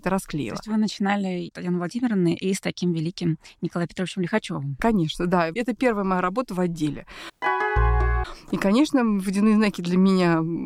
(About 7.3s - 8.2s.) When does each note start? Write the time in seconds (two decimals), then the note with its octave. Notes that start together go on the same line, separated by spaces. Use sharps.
7.42 F#4 G#5 B5
7.60 G#4
7.76 A#1 C5
8.00 F#4